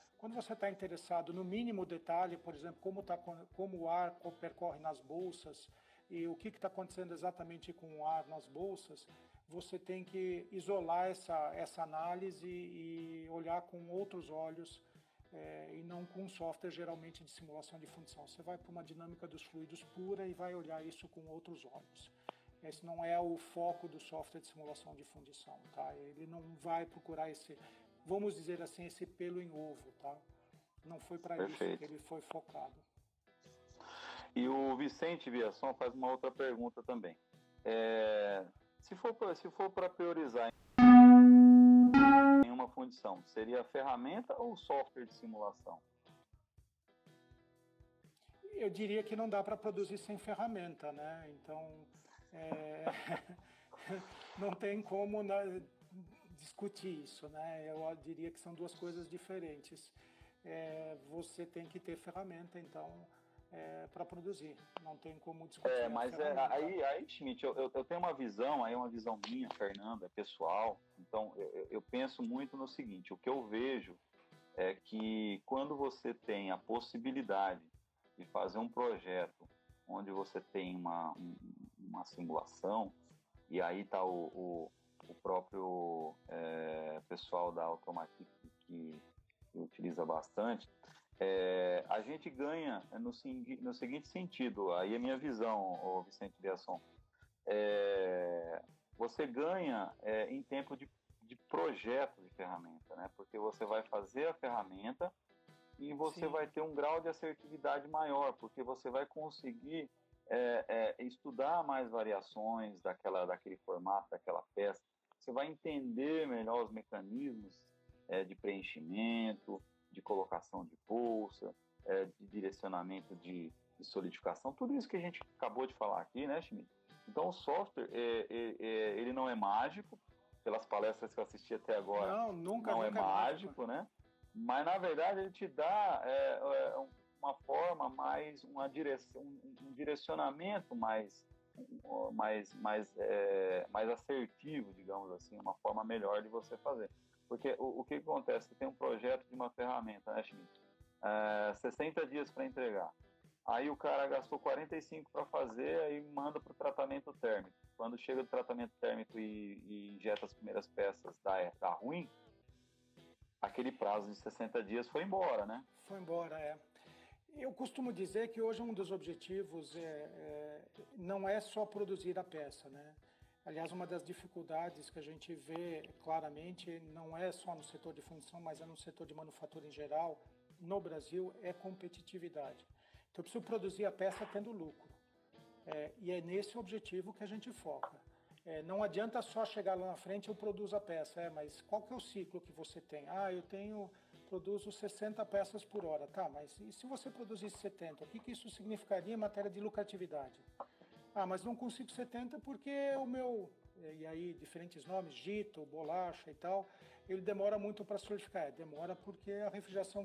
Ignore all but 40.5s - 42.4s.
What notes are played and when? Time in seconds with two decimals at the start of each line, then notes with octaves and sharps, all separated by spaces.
40.78 B3
41.94 C#4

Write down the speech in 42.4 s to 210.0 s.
em uma fundição, seria a ferramenta ou o software de simulação? Eu diria que não dá para produzir sem ferramenta, né? Então, é... não tem como né, discutir isso, né? Eu diria que são duas coisas diferentes. É, você tem que ter ferramenta, então é, para produzir. Não tem como discutir. É, mas é, aí, aí, Schmidt, eu, eu, eu, tenho uma visão, aí uma visão minha, Fernanda, pessoal. Então, eu, eu penso muito no seguinte: o que eu vejo é que quando você tem a possibilidade de fazer um projeto onde você tem uma, uma simulação, e aí está o, o, o, próprio é, pessoal da Automatic que, que utiliza bastante, é, a gente ganha no, no, seguinte sentido, aí é minha visão, o Vicente Biasson. É, você ganha é, em tempo de, de projeto de ferramenta, né? Porque você vai fazer a ferramenta e você Sim. vai ter um grau de assertividade maior, porque você vai conseguir é, é, estudar mais variações daquela, daquele formato, daquela peça. Você vai entender melhor os mecanismos é, de preenchimento, de colocação de bolsa, é, de direcionamento de, de, solidificação, tudo isso que a gente acabou de falar aqui, né, Schmidt? Então, o software, é, é, é ele não é mágico, pelas palestras que eu assisti até agora, não, nunca, não é nunca é mágico, né? Mas, na verdade, ele te dá é, uma forma mais, uma direção, um direcionamento mais, mais, mais, mais assertivo, digamos assim, uma forma melhor de você fazer. Porque o, o que acontece? Você tem um projeto de uma ferramenta, né, Schmidt? É, 60 dias para entregar. Aí o cara gastou 45 para fazer, aí manda para o tratamento térmico. Quando chega o tratamento térmico e, e injeta as primeiras peças, dá, dá ruim, aquele prazo de 60 dias foi embora, né? Foi embora, é. Eu costumo dizer que hoje um dos objetivos é, é, não é só produzir a peça, né? Aliás, uma das dificuldades que a gente vê claramente não é só no setor de função, mas é no setor de manufatura em geral, no Brasil, é competitividade. Então, eu preciso produzir a peça tendo lucro. É, e é nesse objetivo que a gente foca. É, não adianta só chegar lá na frente eu produzo a peça, é, mas qual que é o ciclo que você tem? Ah, eu tenho, produzo 60 peças por hora, tá, mas e se você produzisse 70, o que, que isso significaria em matéria de lucratividade? Ah, mas não consigo 70 porque o meu e aí diferentes nomes, Gito, bolacha e tal, ele demora muito para solidificar. É, demora porque a refrigeração